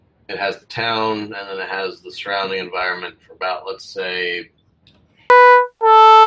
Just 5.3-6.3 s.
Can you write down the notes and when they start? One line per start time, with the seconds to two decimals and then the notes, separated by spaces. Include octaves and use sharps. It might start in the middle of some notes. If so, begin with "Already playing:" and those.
Already playing: B4
5.84 A4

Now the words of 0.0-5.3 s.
it has the town, and then it has the surrounding environment for about let's say